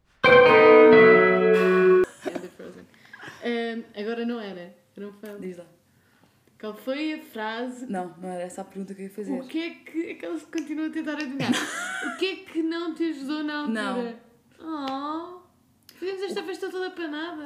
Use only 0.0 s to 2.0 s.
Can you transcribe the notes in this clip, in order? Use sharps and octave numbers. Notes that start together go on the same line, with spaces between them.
B4 C5 G5
B3 D#4 A4
F#3 E5
F#4